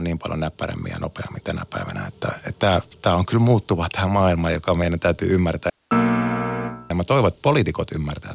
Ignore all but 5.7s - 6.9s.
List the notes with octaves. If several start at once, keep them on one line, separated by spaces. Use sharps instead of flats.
B1 A#3 E6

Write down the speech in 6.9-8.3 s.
Ja mä toivon, että poliitikot ymmärtää